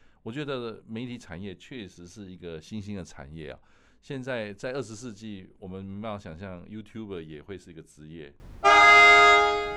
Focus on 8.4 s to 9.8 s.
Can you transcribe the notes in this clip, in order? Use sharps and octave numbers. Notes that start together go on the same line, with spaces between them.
D#4 G#4 F5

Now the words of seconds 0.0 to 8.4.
我觉得媒体产业确实是一个新兴的产业啊。现在在二十世纪，我们没办法想象 YouTuber 也会是一个职业。